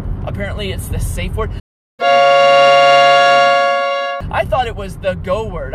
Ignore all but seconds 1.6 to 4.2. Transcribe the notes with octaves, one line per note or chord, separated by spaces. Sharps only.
C#5 F5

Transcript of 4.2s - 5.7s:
I thought it was the go word.